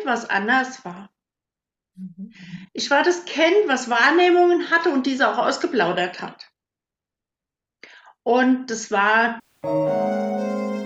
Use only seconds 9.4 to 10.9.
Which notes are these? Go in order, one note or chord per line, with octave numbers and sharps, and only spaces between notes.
D#3 C#5 E5 A#5
G#3 A#3 C4 F#5
C5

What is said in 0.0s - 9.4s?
was anders war. Mhm. Ich war das Kind, was Wahrnehmungen hatte und diese auch ausgeplaudert hat. Und das war